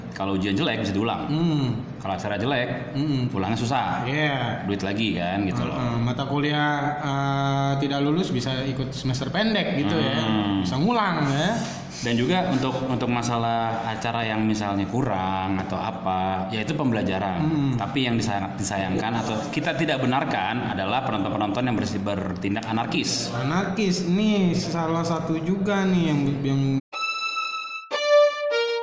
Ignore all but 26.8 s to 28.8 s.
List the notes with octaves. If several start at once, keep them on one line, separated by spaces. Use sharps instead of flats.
E6
D5
A#4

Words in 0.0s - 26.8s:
Kalau ujian jelek bisa diulang. Hmm. Kalau acara jelek Hmm. pulangnya susah. Iya. Duit lagi kan gitu loh. Eh, mata kuliah eh, tidak lulus bisa ikut semester pendek gitu ya. Hmm. Bisa ngulang ya. Dan juga untuk untuk masalah acara yang misalnya kurang atau apa, ya itu pembelajaran. Tapi yang disayang- disayangkan atau kita tidak benarkan adalah penonton-penonton yang bersih bertindak anarkis. Anarkis ini salah satu juga nih yang yang